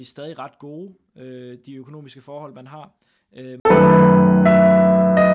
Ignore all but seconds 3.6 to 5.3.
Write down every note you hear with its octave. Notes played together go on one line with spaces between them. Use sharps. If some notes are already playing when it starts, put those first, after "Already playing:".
A4
F#2 D#3 A3 B4
E5
D#5